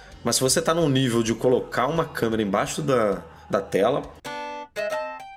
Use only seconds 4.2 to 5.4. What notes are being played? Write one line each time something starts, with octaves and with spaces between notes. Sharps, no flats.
B3 D4
G#3 D#5 E5
C4 D#5 F5 A5
G5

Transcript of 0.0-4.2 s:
mas se você está num nível de colocar uma câmera embaixo da, da tela,